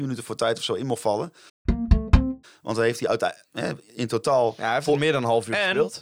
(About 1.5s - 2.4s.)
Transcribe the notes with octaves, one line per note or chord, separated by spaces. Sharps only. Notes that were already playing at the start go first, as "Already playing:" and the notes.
A#3
A3
C4